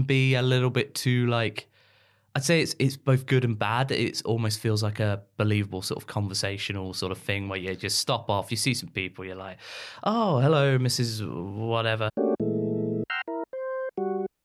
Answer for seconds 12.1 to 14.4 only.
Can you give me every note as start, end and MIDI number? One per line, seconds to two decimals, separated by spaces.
12.17 12.35 57
12.17 12.35 58
12.17 12.35 61
12.17 12.35 62
12.17 12.35 66
12.17 12.35 67
12.40 13.03 46
12.40 13.03 52
12.40 13.03 56
12.40 13.03 57
13.10 13.21 78
13.10 13.21 79
13.10 13.21 82
13.10 13.21 84
13.10 13.21 88
13.10 13.21 89
13.28 13.43 64
13.28 13.43 70
13.53 13.89 72
13.98 14.26 55
13.98 14.26 66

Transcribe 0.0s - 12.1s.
be a little bit too like I'd say it's it's both good and bad. It almost feels like a believable sort of conversational sort of thing where you just stop off. You see some people, you're like, "Oh, hello, Mrs. Whatever